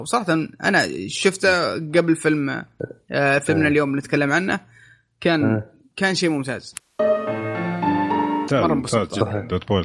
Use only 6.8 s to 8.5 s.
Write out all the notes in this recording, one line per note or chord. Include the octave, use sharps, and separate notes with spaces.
A3 D#5
A2
F3
G2 A5
A3 A#5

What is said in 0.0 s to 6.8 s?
وصراحة أنا شفته قبل فيلم آه فيلمنا اليوم نتكلم عنه. كان كان شيء ممتاز.